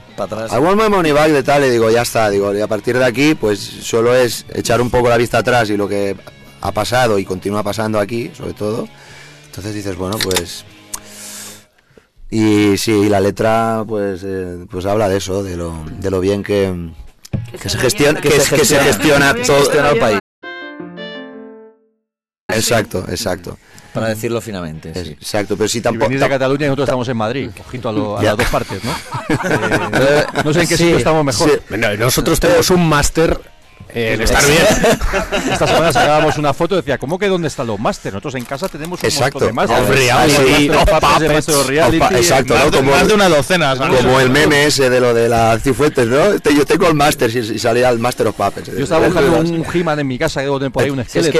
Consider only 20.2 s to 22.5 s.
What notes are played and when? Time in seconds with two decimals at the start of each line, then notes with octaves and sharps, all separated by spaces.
20.44 F4 C5
20.61 D4
20.80 F3
20.97 A3 D5
21.15 C4
21.33 A3